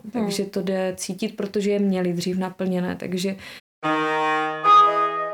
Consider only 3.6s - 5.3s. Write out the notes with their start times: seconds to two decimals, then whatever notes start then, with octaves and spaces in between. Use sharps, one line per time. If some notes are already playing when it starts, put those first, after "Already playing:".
3.83 D#3
4.64 E3 G#4 D#6
4.86 D#5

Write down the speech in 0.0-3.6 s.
Takže to jde cítit, protože je měli dřív naplněné, takže